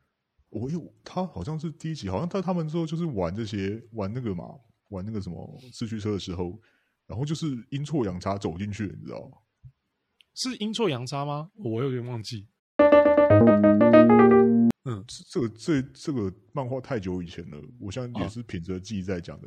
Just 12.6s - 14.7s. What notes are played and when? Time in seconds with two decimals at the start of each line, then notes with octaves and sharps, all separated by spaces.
12.79 D4
12.92 D4
13.05 D4
13.17 D4
13.30 G#2 D#4
13.41 A#2
13.47 D#4
13.50 G#2
13.64 D#4
13.80 A#2 D4
13.93 D#4
14.09 G#4
14.19 G4
14.31 G4